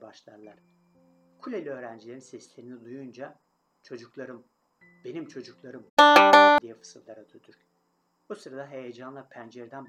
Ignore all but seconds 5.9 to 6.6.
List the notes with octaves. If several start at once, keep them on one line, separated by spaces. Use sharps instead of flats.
D4
G3
D4